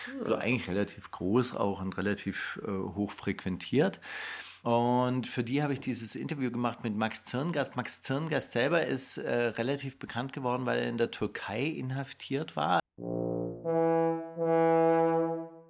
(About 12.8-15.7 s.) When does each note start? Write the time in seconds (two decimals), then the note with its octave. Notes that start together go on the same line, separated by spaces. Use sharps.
12.98 A#1
13.65 E3
14.38 E3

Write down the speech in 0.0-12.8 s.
Also eigentlich relativ groß auch und relativ äh, hoch frequentiert. Und für die habe ich dieses Interview gemacht mit Max Zirngast. Max Zirngast selber ist äh, relativ bekannt geworden, weil er in der Türkei inhaftiert war.